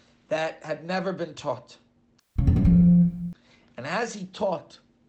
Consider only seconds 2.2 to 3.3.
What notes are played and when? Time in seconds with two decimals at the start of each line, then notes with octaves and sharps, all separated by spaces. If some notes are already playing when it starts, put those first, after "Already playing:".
2.38 C#3
2.47 F2
2.56 F#2
2.65 F3